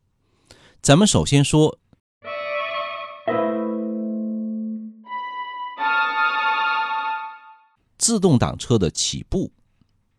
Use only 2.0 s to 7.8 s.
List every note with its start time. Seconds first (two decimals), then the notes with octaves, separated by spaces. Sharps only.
2.25 D5 E5 C#6 D#6
3.28 A3 E4 B4 C5 D#5 E5
5.08 B5
5.80 A5 C#6 D#6 F6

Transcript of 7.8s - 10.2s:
自动挡车的起步，